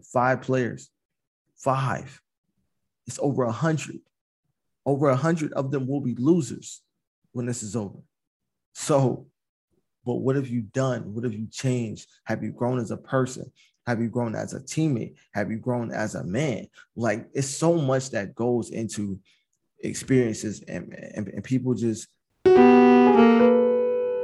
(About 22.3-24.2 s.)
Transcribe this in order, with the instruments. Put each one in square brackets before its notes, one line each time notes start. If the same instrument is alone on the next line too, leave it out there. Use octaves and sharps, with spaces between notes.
[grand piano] F#4
[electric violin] B3 [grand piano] G4
[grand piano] G#4
[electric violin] A#3 [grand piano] A4
[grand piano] B4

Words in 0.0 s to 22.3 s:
Five players, five. It's over a hundred. Over a hundred of them will be losers when this is over. So, but what have you done? What have you changed? Have you grown as a person? Have you grown as a teammate? Have you grown as a man? Like it's so much that goes into experiences and, and, and people just